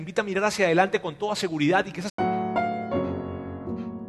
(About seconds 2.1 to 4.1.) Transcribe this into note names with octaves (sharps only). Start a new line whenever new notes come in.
A2 F#3 A3 F#5
F5
F#1 F2 C#3 F#3 C#5
A2 F#3 A#3